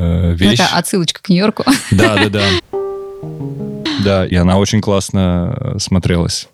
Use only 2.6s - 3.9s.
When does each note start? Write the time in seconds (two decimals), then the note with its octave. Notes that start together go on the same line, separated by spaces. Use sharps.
2.73 G4
3.23 D#3
3.40 C#3
3.60 G#3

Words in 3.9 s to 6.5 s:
да. И она очень классно э, смотрелась.